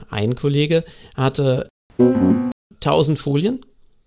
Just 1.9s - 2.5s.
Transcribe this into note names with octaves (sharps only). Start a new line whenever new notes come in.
B2 C4
B2
F#2
B2